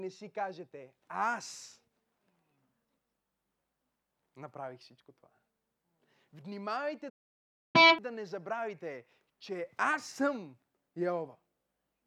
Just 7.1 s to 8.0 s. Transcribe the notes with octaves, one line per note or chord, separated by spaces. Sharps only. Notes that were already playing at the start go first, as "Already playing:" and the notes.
E4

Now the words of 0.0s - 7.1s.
не си кажете, аз направих всичко това. Внимавайте